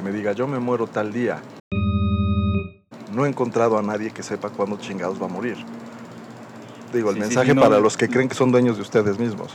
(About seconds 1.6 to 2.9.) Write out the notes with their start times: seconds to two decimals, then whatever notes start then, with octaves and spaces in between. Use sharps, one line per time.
1.72 F2 G#2 G3 D#6